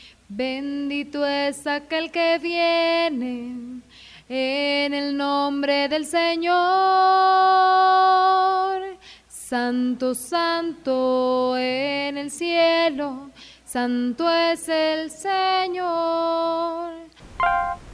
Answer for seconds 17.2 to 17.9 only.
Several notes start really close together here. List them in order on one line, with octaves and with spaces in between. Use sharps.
C6 F5 G5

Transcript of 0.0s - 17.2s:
Bendito es aquel que viene en el nombre del Señor. Santo, santo en el cielo, santo es el Señor.